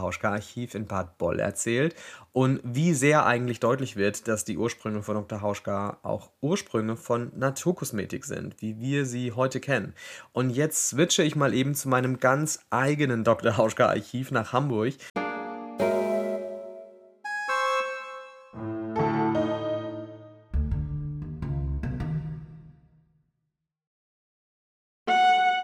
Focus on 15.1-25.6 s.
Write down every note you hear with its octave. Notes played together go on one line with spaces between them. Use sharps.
A#3 D4 G#4
G#3 F#4 A#4 C#5 E5
G#5
C5 C#6 E6
A2
D2 A4
D#4
D2
D3
D#2
C#2
B1
D#3
F#5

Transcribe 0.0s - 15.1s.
Hauschka Archiv in Bad Boll erzählt und wie sehr eigentlich deutlich wird, dass die Ursprünge von Dr. Hauschka auch Ursprünge von Naturkosmetik sind, wie wir sie heute kennen. Und jetzt switche ich mal eben zu meinem ganz eigenen Dr. Hauschka Archiv nach Hamburg,